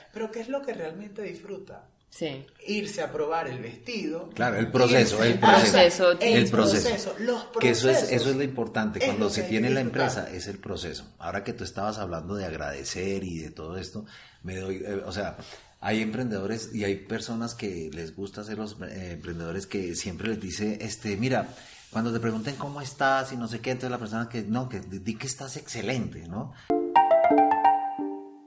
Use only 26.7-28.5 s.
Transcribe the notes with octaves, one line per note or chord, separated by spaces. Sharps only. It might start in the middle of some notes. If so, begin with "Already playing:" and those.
Already playing: D4 F4 A4 F5
G5 A#5
E5
F5
D4 A4
G5
A5
G5 A#5
D4 G4